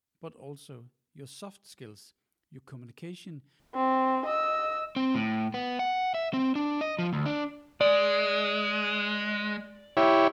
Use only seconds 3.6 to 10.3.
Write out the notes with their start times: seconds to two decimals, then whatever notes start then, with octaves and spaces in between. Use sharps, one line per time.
3.75 C4
4.26 D#5 E6
4.96 C4
5.14 A2
5.54 B3
5.79 F#5
6.14 E5
6.33 C4
6.55 D4
6.81 D#5
6.99 F3
7.13 D2
7.26 D4
7.81 G#3 D5
9.97 E4 G4 C#5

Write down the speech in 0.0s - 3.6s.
but also your soft skills, your communication,